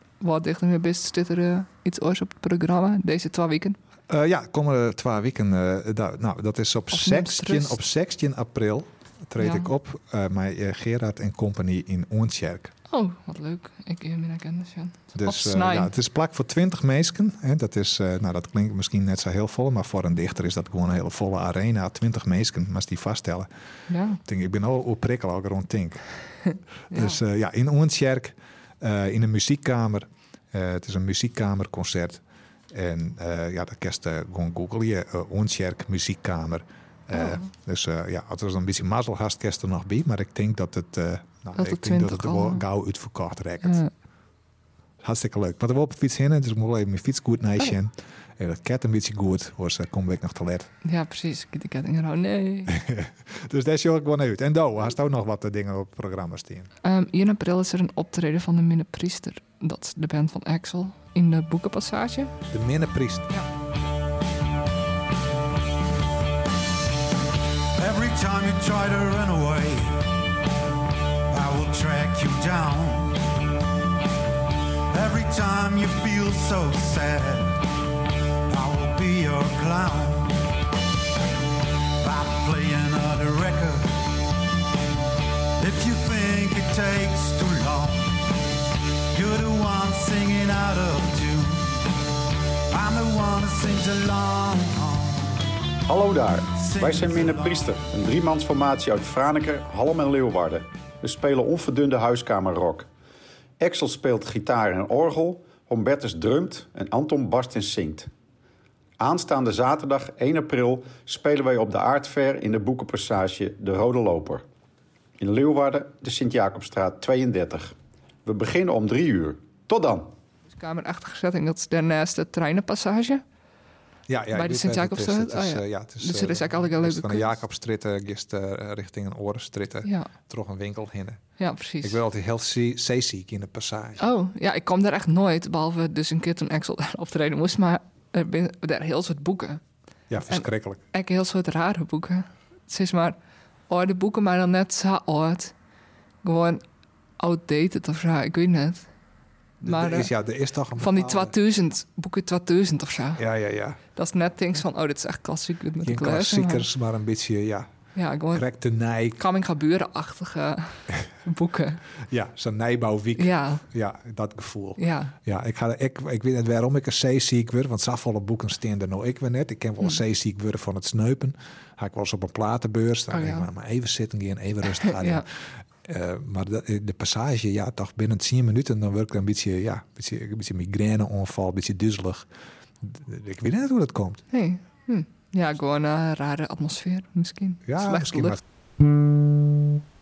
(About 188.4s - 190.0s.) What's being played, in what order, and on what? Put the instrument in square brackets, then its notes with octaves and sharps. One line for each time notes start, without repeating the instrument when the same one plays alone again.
[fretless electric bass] D3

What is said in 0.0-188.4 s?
wat dichter meer best, zit er uh, iets oors op het programma deze twee weken. Uh, ja, komende twee weken. Da, nou, dat is op 16, op 16 april treed ja. ik op uh, met Gerard en Company in Oortjerk. Oh, wat leuk. Ik heb mijn kennis, ja. Dus uh, ja, het is plak voor 20 mensen. Hè. Dat, is, uh, nou, dat klinkt misschien net zo heel vol, maar voor een dichter is dat gewoon een hele volle arena. 20 mensen, maar die vaststellen. Ja. Ik, denk, ik ben al op prikkel al rond denk. ja. Dus uh, ja, in Oortjerk, in een muziekkamer. Uh, het is een muziekkamerconcert. En uh, ja, dat kerst gewoon googlen je. Muziekkamer. Oh. Dus ja, als er een beetje mazzel er nog bij. Maar ik denk dat het, nou, dat ik het denk dat het er wel gauw uitverkocht rekt. Ja. Hartstikke leuk. Maar er wel op de fiets heen, dus ik moet even mijn fiets goed. Oh. En dat ket een beetje goed, was uh, kom ik nog te let. Ja, precies. Ik die ketting er nee. dus daar zie ik gewoon uit. En Do, hast ook nog wat dingen op het programma staan? Um, 1 april is er een optreden van de Minne Priester. Dat is de band van Axel. In de Boekenpassage. De Minne Priester. Ja. Every time you try to run away, I will track you down. Every time you feel so sad, be your clown. I play another record. If you think it takes too long, you're the one singing out of tune. I'm the one who sings along. Hallo daar, wij zijn Minne Priester, een driemansformatie uit Franeker, Halm en Leeuwarden. We spelen onverdunde huiskamerrock. Axel speelt gitaar en orgel, Humbertus drumt en Anton barst en zingt. Aanstaande zaterdag 1 april spelen wij op de Aardver in de boekenpassage De Rode Loper. In Leeuwarden de Sint-Jacobstraat 32. We beginnen om 3 uur. Tot dan! Kamerachtige setting, dat is daarnaast de treinenpassage. Ja, ja, Bij de Sint-Jacobstraat? Oh, ja. eh, ja, het is, Dus er is eigenlijk alle leuke Van de kunst. Jacobstraat eh, richting een Orenstraat. Ja, een winkel hinnen. ja precies. Ik ben altijd heel zee- zeeziek in de passage. Oh, ja, ik kwam daar echt nooit. Behalve dus een keer toen Axel daar optreden moest. Maar er zijn daar heel soort boeken. Ja, verschrikkelijk. Echt heel soort rare boeken. Het is maar oude boeken, maar dan net zo oud. Gewoon outdated of zo, ik weet niet. Maar, er, is, eh, ja, er is toch een Van die bepaalde- 2000, boeken 2000 of zo. Ja, ja, ja. Dat is net things van, oh, dit is echt klassiek. Moet Geen maar- klassiekers, maar een beetje, ja, Ja, gewoon nij. coming gebeuren-achtige boeken. Ja, zo'n nijbouwwiek. Ja. Ja, dat gevoel. ja. Ja, ik, ga, ik, ik weet niet waarom ik een zeeziek word, want zoveel boeken staan er nou ik weer net. Ik ken wel een Hm. zeeziek worden van het sneupen. Ga ik wel eens op een platenbeurs, dan Oh, denk ik ja. maar, even zitten gaan, even rustig gaan. Ja. Eh, maar de, de passage, ja, toch binnen 10 minuten, dan word ik een beetje, ja, een beetje, een beetje migraineonval, een beetje duizelig. Ik weet niet hoe dat komt. Nee. Hm. Ja, gewoon een rare atmosfeer misschien. Ja, Slechte misschien lucht.